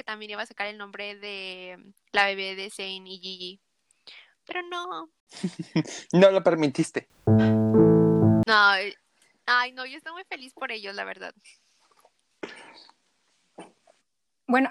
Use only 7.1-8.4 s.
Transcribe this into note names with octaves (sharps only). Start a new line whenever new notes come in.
A2
E3 A3
A2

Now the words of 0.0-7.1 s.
también iba a sacar el nombre de la bebé de Zane y Gigi. Pero no, No lo permitiste.